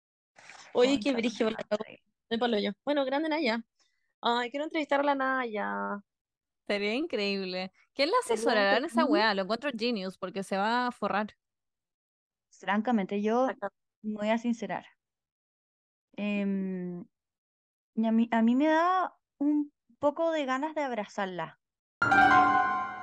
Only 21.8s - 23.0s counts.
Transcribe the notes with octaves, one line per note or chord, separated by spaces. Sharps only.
F6
G5
F#5
C6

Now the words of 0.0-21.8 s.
Oye, qué brigio. Me palo yo. Bueno, grande Naya. Ay, quiero entrevistar a la Naya. Sería increíble. ¿Quién la asesorará en esa weá? Lo encuentro genius porque se va a forrar. Francamente, yo me voy a sincerar. Em, y a mí, a mí me da un poco de ganas de abrazarla,